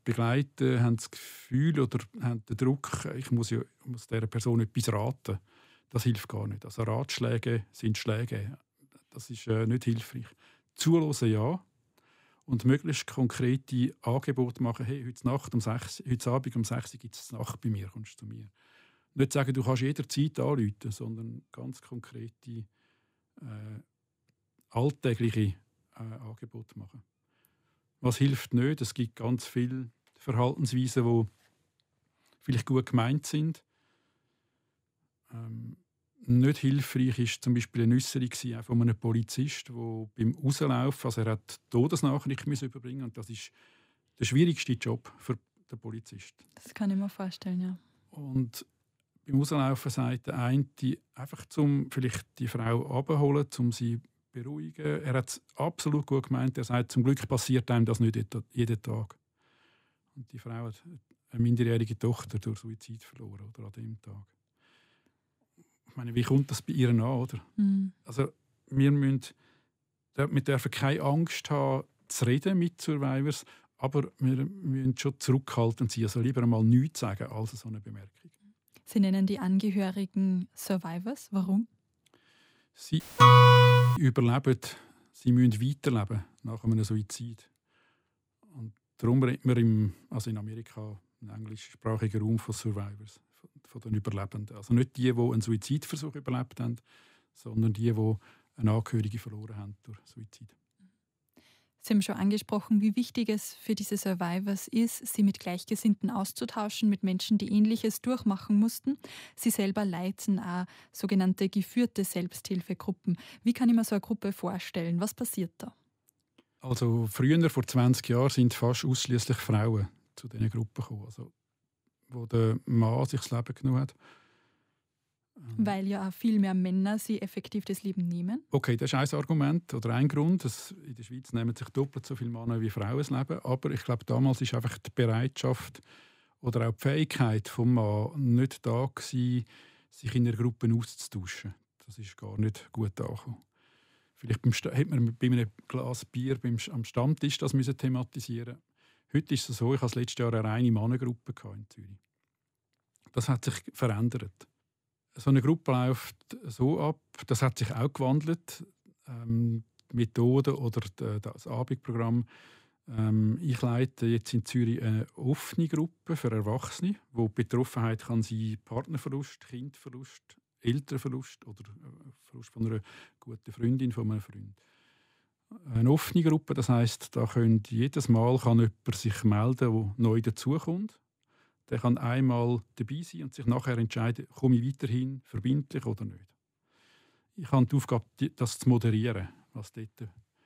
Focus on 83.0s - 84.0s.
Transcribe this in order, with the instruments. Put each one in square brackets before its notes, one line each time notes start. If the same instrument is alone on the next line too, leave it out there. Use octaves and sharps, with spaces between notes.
[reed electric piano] B2 [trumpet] B4 [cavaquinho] C#6 D#6